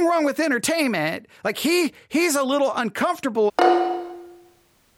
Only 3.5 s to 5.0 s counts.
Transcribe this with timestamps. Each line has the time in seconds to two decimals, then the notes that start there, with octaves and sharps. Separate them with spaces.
3.59 F4 F#5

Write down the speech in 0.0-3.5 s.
wrong with entertainment. Like he, he's a little uncomfortable